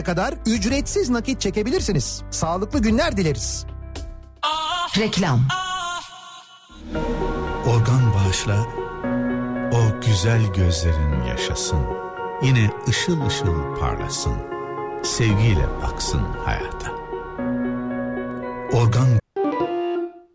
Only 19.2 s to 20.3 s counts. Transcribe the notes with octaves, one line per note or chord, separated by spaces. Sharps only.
G4
D4
B4
F4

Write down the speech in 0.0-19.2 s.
kadar ücretsiz nakit çekebilirsiniz. Sağlıklı günler dileriz. Reklam. Organ bağışla, o güzel gözlerin yaşasın. Yine ışıl ışıl parlasın. Sevgiyle baksın hayata. Organ